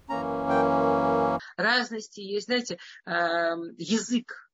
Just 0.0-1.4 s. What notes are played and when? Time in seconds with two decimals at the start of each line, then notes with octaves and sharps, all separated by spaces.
0.09 F#2 E3 A#3 C#4 A#5
0.50 G5